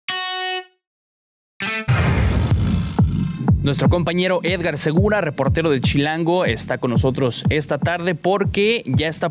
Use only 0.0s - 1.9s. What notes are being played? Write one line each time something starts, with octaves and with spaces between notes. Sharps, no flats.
F#4
G3
A3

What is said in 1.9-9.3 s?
Nuestro compañero Edgar Segura, reportero de Chilango, está con nosotros esta tarde porque ya está